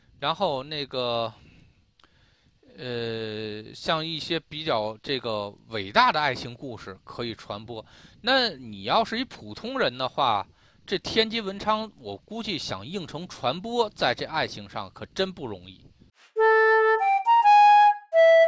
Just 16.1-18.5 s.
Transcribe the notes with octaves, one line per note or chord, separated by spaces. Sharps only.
A4
G5
A#5
G#5
E5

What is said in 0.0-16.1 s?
然后那个。呃，像一些比较这个伟大的爱情故事可以传播。那你要是一普通人的话，这天机文昌，我估计想应成传播，在这爱情上可真不容易